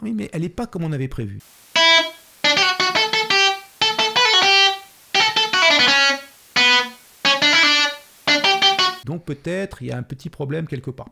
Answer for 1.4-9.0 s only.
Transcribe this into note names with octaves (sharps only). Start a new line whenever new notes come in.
E4
D4
G4
F#4
F#4
A4
A4
G4
A4
A4
B4
A4
F#4
G4
G4
A4
A4
F#4
E4
D4
B3
C#4
B3
C#4
D4
E4
D4
D4
G4
G4
F#4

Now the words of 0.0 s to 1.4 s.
Oui, mais elle n'est pas comme on avait prévu.